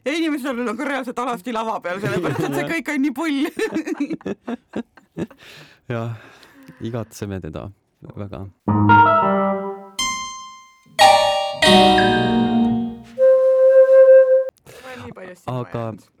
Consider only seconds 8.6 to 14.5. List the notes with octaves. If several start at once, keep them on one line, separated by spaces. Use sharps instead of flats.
G#2
A#4
E5
G3
C6
D5 D#5 G5 A#5 C#6
B1 G3 D#4 F#4 D#5
B1 G#3 A#3 G6
C5